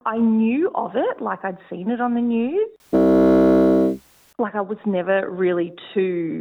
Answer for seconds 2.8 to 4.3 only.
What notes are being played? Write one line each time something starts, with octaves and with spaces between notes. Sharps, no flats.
C2